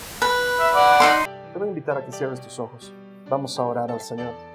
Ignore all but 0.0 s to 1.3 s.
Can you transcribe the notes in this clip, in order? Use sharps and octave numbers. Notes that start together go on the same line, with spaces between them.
B4
E5
D5 F#5
D#4 E4 C6